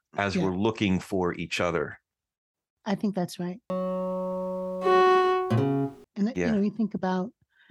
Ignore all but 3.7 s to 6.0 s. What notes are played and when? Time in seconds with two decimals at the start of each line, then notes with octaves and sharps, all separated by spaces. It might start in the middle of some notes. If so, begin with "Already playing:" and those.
Already playing: F#3
4.84 F#4
5.50 A#2
5.57 C#3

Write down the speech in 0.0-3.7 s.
as Yeah. we're looking for each other I think that's right.